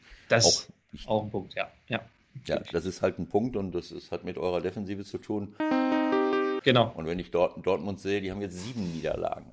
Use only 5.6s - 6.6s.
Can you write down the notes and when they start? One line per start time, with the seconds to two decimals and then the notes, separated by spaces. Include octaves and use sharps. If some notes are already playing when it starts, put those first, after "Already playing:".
Already playing: D#4
5.71 C4
5.92 D#4
6.12 G4
6.33 G4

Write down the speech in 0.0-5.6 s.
das auch, auch ein Punkt, ja. ja. Ja, das ist halt ein Punkt und das ist, hat mit eurer Defensive zu tun.